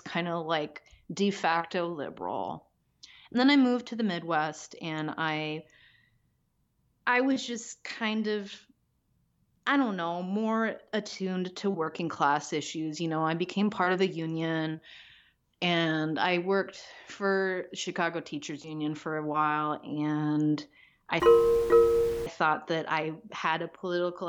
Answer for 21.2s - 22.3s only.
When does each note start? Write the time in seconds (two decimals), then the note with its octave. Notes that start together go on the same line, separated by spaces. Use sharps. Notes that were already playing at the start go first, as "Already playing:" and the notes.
21.22 F4 A#4 C6
21.70 F4 A#4